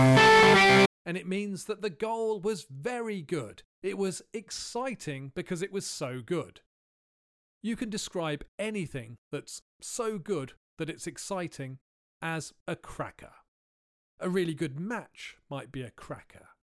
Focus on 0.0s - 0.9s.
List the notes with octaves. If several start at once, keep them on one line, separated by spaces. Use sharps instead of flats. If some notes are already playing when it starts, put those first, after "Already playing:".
Already playing: C3
G3 A4
G3
G4
C3